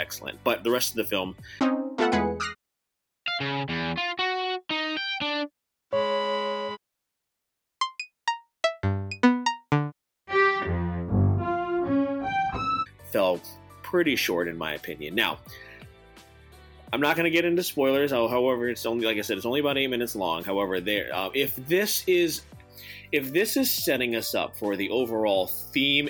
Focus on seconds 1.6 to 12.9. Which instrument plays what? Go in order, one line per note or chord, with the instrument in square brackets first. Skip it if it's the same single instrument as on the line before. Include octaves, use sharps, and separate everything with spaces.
[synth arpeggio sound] C4 C#4 D#4
A3 B3 F4 A4 E5 F#5
E2 G#3 G#4 B4 F#5 C#7
D6 D#6 F6 F#6 A#6 C7
[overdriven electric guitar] F5
C#3
E2
F4
F#4
D#4
G5
D4
[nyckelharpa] G#3 B5 [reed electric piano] C#5
[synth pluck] C6
D#7
A#5
E5
G2
D#7
B3
A#5
D3
[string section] G4
F2
G1
F4
C#4
G5
E6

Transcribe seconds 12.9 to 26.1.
fell pretty short, in my opinion. Now, I'm not going to get into spoilers. However, it's only, like I said, it's only about eight minutes long. However, there, uh, if this is if this is setting us up for the overall theme